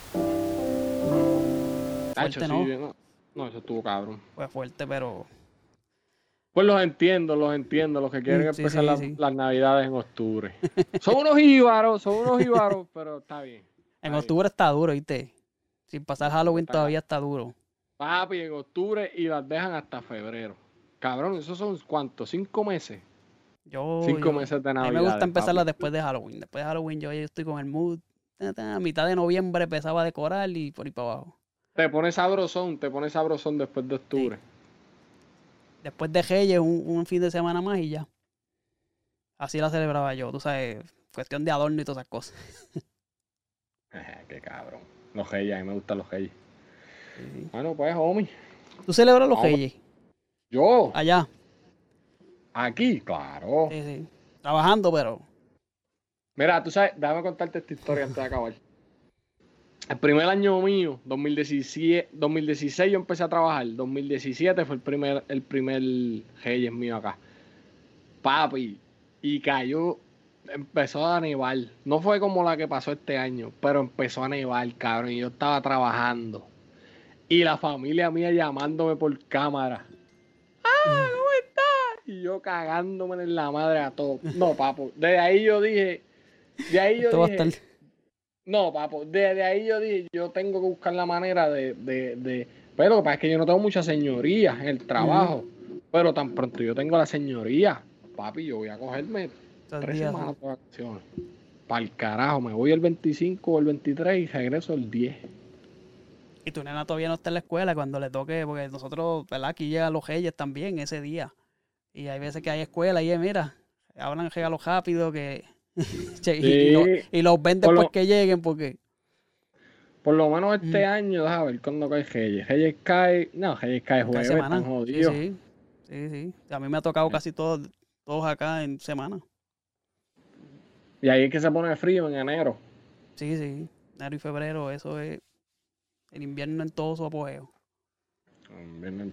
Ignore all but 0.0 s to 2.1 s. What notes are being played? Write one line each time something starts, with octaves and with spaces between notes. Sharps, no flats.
G2 E3 G3 D4
C4
G2 D3 G3 D4
C4 E4
C4
C4